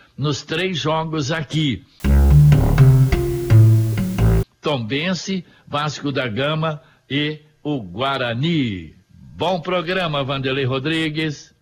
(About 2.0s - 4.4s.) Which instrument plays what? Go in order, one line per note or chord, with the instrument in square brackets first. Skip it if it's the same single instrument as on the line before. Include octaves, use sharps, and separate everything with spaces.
[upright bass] C#2
D3
D1
C3
F4
A2
F#3
A1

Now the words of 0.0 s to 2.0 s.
nos três jogos aqui: